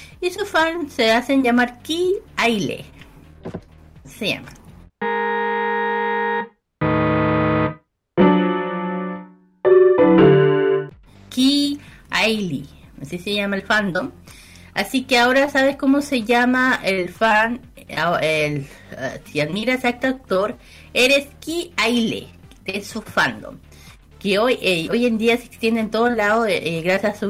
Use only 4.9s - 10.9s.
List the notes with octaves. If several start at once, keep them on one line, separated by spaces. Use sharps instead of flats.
G#3 A#4
D#2 A2 D#3 B4
F3 F#3 D4
F#4 G4 D5
F#3 D4 E4 B4
D3 F4 G4